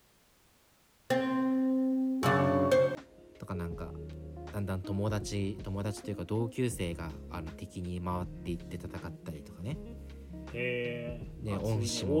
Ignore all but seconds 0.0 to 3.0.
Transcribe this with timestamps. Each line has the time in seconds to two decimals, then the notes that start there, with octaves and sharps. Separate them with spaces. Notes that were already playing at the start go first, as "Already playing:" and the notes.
1.10 C4
2.23 F#2 C#3 D4
2.72 C5